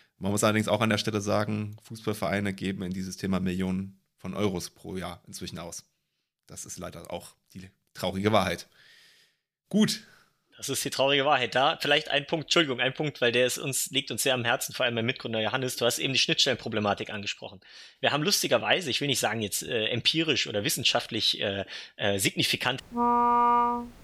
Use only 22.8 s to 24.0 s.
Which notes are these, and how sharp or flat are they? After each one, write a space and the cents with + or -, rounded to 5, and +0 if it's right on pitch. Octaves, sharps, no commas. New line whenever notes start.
A#3 +45